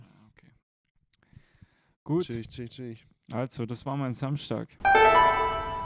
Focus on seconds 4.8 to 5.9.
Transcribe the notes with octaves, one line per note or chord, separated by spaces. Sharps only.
G5
A4
E5
B5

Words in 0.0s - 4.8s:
Ja, okay. Gut, Chillig, chillig, chillig. also das war mein Samstag.